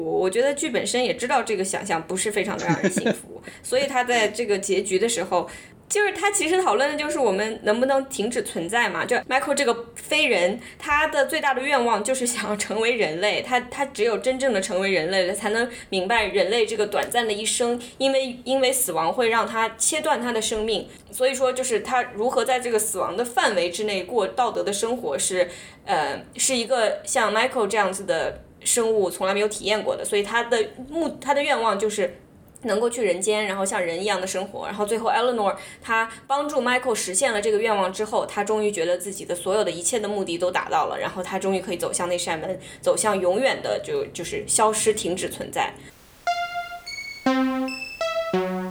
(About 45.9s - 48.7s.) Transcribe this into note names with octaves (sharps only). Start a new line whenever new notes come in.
F5
C#7
C4
E7
E5
F#3